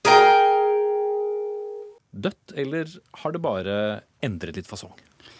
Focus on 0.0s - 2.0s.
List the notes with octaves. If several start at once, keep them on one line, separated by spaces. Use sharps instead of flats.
G#4 A#4 G5